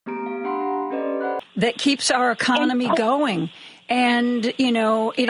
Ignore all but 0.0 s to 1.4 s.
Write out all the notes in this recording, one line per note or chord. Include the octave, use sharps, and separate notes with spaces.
A3 B3 G4 A#5 D7
F5
D4 G4 F#5 B5 C6
A#5
C#4 G4 A4 B4 D5 D#5
C5 F#5 B5 F#6